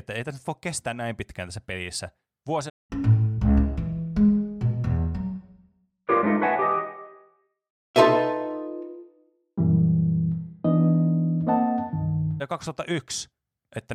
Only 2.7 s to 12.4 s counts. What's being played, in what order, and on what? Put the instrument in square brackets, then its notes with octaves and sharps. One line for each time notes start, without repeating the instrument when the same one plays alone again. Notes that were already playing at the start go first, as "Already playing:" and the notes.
[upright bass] C#4
A2
C#2
E4
E3
G#3
B2
E2
F#3
[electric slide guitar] F4 G4 A#4 B4 C#5 D5
G#3 A3 C#4 D#4 F4
B4 C#5 E5 F#5 G#5 A5
G4 D#5
[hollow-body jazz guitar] D#4 F4 A4 B4 E5
[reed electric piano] F#2 A#2 E3 G3
E3 B3 D4 D#4 D#5
A#3 C4 D#5 F#5 A5
C2 G2 D#3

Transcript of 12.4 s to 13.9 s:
jo 2001, että